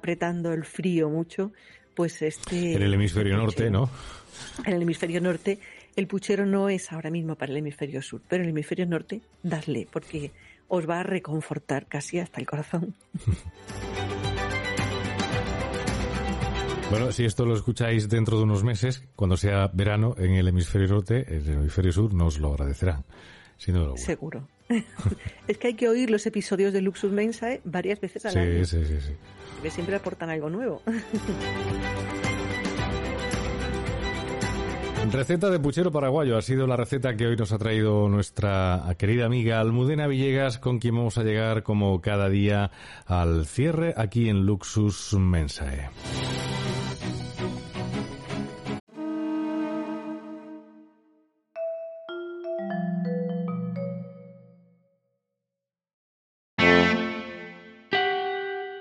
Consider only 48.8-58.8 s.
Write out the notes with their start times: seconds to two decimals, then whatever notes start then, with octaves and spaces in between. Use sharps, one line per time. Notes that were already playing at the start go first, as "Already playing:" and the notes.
48.93 A3 D#4
51.56 E5
52.09 F4
52.44 E5
52.59 G3
52.70 F3
53.05 B4
53.29 F3
53.48 B2
53.76 C#5
56.59 F2 A3
57.93 G4 F#5